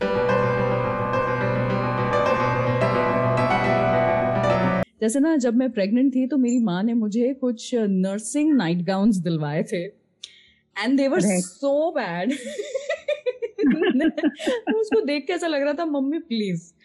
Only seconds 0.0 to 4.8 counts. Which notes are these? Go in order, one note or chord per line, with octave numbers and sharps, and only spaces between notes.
G3 B4
B2
G3 C5
B2
G3
G3
B2
B2
B2 C5
B2
G3
G3
G3
B2
B2
B2 D5
B2 C5
B2
B2
B2
G3 E5
B2
B2
B2
B2 E5
G3 F#5
G3 E5
G3
B2
B2
B2
G3
D5
F#3 E5
C3